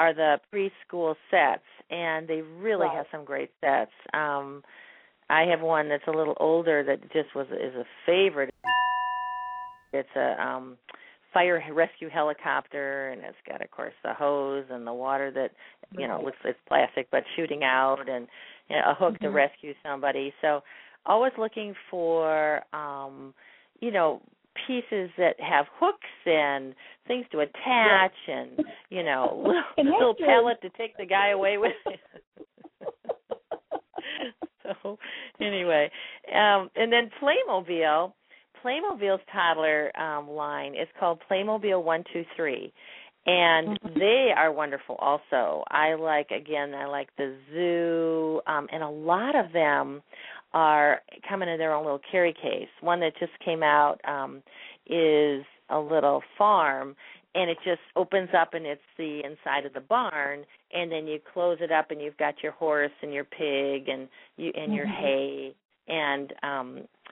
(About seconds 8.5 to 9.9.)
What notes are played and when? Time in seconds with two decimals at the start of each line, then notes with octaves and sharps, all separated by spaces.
8.64 F#5 B5 A6 F7